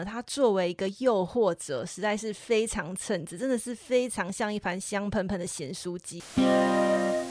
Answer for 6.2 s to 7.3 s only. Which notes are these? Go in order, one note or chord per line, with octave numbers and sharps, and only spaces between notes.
G3 C4 F4 D#5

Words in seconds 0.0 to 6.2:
她作为一个诱惑者，实在是非常称职，真的是非常像一盘香喷喷的咸酥鸡。